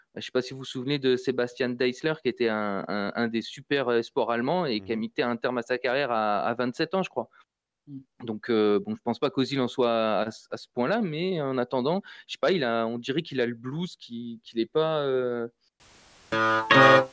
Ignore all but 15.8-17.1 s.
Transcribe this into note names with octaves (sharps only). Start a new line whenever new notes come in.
A2
A2 C3 C#5 D#5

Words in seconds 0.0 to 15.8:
je ne sais pas si vous vous souvenez de Sébastien Deisler, qui était un, un, des super sports allemands et qui a mhm. mis un terme à sa carrière à, à 27 ans, je crois. Donc, euh, bon, je pense pas qu'Ozil en soit à, ce point-là, mais en attendant, je sais pas, il a, on dirait qu'il a le blues, qu'il n'est pas euh,